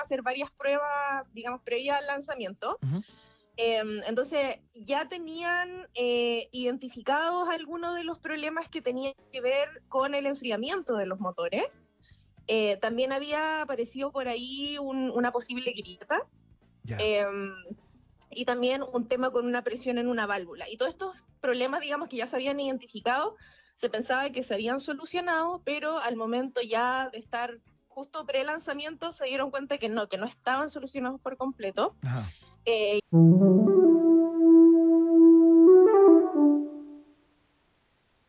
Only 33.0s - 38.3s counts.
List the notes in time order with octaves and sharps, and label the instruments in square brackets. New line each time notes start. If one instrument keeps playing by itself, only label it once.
[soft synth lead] E3
F#3
G3
F#3
A3
G4
F#4
E4
F#4
A4
G4
E4
F#4
D4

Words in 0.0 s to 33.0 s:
hacer varias pruebas, digamos, previas al lanzamiento. Eh, entonces, ya tenían eh, identificados algunos de los problemas que tenían que ver con el enfriamiento de los motores. Eh, también había aparecido por ahí un- una posible grieta. ya. Y también un tema con una presión en una válvula. Y todos estos problemas, digamos, que ya se habían identificado, se pensaba que se habían solucionado, pero al momento ya de estar justo pre-lanzamiento se dieron cuenta que no, que no estaban solucionados por completo. Eh,